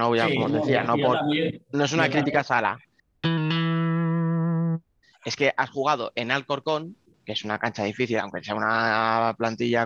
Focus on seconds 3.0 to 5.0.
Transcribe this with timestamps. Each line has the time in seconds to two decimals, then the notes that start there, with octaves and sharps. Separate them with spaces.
3.25 E3
3.37 D#3
3.50 E3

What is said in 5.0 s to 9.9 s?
Es que has jugado en Alcorcón, que es una cancha difícil, aunque sea una plantilla